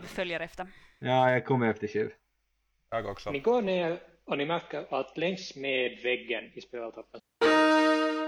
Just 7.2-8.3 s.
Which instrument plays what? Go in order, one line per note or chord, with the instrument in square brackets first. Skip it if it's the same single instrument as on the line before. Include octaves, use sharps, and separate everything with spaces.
[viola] D#4 [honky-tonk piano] A#4